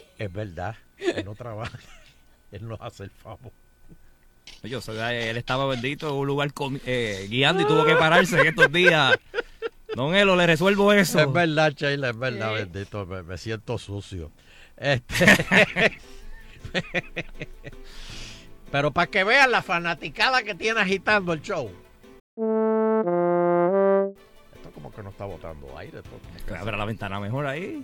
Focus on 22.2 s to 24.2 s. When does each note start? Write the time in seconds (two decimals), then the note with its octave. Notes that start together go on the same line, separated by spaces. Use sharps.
22.39 A3
23.04 F3
23.71 G3